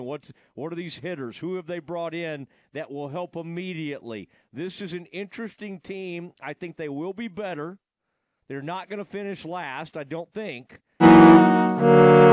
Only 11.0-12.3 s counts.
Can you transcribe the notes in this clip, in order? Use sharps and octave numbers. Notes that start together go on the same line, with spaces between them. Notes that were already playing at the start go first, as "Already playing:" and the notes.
Already playing: E3 F#3 A#3 D#4 F#4
D3 F#3 A#3